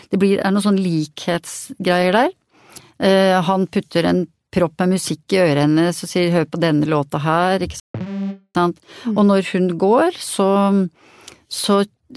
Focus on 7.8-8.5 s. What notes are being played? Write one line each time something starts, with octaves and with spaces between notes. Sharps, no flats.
A2
F#3
G3